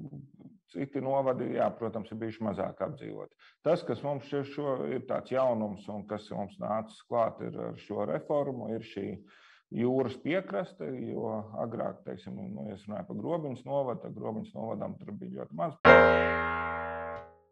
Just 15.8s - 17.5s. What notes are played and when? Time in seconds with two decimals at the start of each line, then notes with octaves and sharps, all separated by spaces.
15.85 E2 A#4 C5